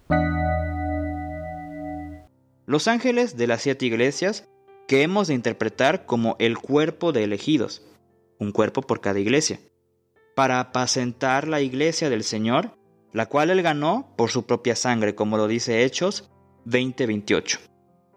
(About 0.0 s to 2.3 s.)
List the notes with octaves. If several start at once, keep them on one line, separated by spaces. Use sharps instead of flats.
E2 D4 D#5 F#5 B6